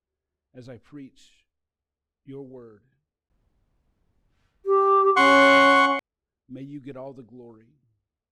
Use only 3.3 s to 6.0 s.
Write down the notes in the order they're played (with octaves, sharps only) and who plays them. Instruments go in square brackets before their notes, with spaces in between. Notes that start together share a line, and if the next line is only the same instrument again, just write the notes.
[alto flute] G4
[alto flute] C#4 [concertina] F#5 C6 C#6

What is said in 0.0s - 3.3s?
as I preach your word.